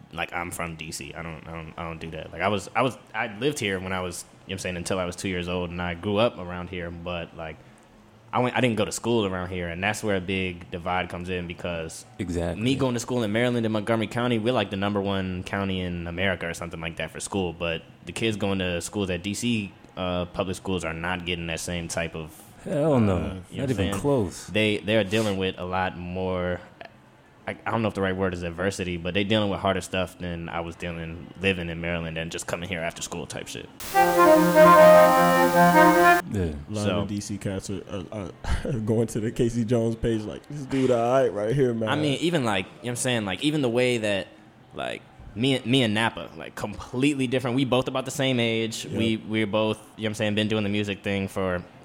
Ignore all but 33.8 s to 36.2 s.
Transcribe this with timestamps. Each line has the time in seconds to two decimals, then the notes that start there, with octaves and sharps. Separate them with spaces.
33.94 F3 G4
34.14 F3 F4
34.25 D#4
34.35 F3
34.54 F3 D#4
34.64 F4
34.75 F3 D#4
34.94 C4
35.14 F3
35.35 F3
35.53 F3
35.74 F3 D#4
35.93 F3
36.04 F4